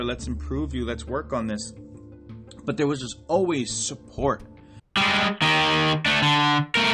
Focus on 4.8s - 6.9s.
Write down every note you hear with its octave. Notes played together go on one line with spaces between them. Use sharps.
G3 G#3
D#3 G4
A3 D4
D3
A3 A#4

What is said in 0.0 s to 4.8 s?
Let's improve you. Let's work on this." But there was just always support.